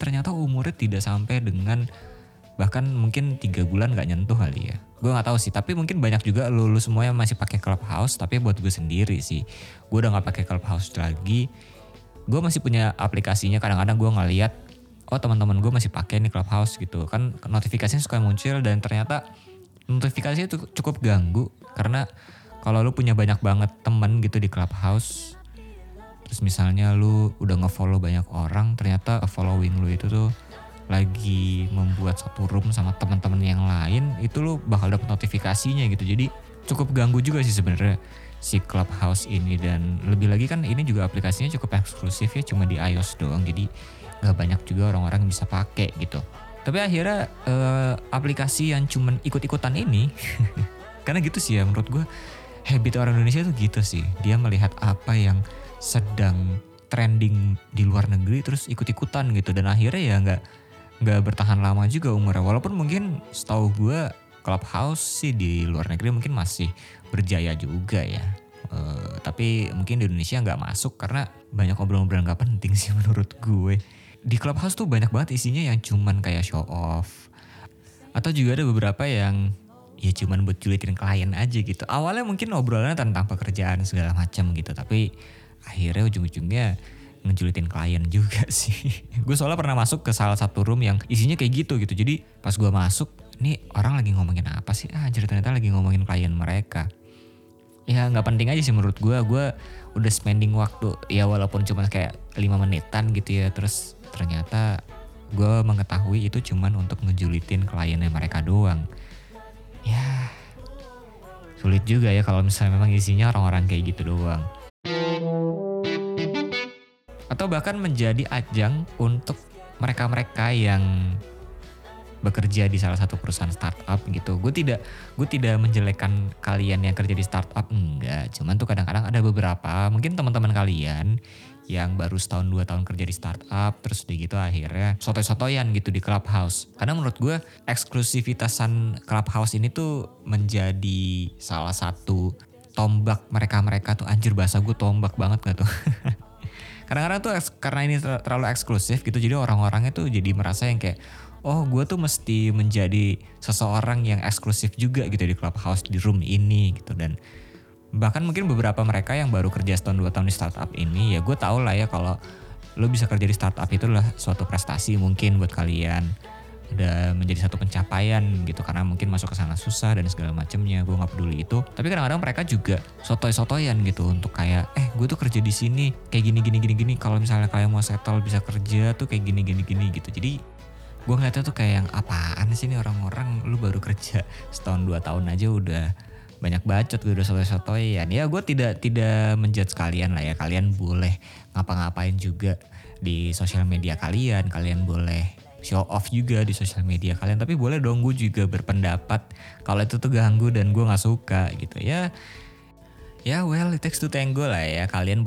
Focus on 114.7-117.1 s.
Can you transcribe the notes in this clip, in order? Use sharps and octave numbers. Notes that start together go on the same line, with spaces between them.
E3 F3
E3
G3
E3
E3
D4
B3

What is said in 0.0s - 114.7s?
ternyata umurnya tidak sampai dengan bahkan mungkin tiga bulan nggak nyentuh kali ya. Gue nggak tahu sih tapi mungkin banyak juga lo, lo semua yang masih pakai clubhouse tapi buat gue sendiri sih. Gue udah nggak pakai clubhouse lagi. Gue masih punya aplikasinya kadang-kadang gue ngeliat oh teman-teman gue masih pakai nih clubhouse gitu. Kan notifikasinya suka muncul dan ternyata notifikasinya tuh cukup ganggu karena kalau lu punya banyak banget temen gitu di clubhouse terus misalnya lu udah ngefollow banyak orang ternyata following lu itu tuh lagi membuat satu room sama teman-teman yang lain itu lu bakal dapet notifikasinya gitu. Jadi cukup ganggu juga sih sebenarnya si clubhouse ini. Dan lebih lagi kan ini juga aplikasinya cukup eksklusif ya cuma di iOS doang. Jadi nggak banyak juga orang-orang yang bisa pakai gitu. Tapi akhirnya eh, aplikasi yang cuman ikut-ikutan ini karena gitu sih ya menurut gue habit orang Indonesia tuh gitu sih. Dia melihat apa yang sedang trending di luar negeri terus ikut-ikutan gitu. Dan akhirnya ya nggak nggak bertahan lama juga umurnya. Walaupun mungkin setahu gue clubhouse sih di luar negeri mungkin masih berjaya juga ya. Eh, tapi mungkin di Indonesia nggak masuk karena banyak obrolan-obrolan nggak penting sih menurut gue di clubhouse tuh banyak banget isinya yang cuman kayak show off atau juga ada beberapa yang ya cuman buat julitin klien aja gitu. Awalnya mungkin obrolannya tentang pekerjaan segala macam gitu, tapi akhirnya ujung-ujungnya ngejulitin klien juga sih. gue soalnya pernah masuk ke salah satu room yang isinya kayak gitu gitu. Jadi pas gue masuk, nih orang lagi ngomongin apa sih? Ah, anjir ternyata lagi ngomongin klien mereka. Ya nggak penting aja sih menurut gue. Gue udah spending waktu ya walaupun cuma kayak 5 menitan gitu ya. Terus ternyata gue mengetahui itu cuman untuk ngejulitin kliennya mereka doang ya sulit juga ya kalau misalnya memang isinya orang-orang kayak gitu doang.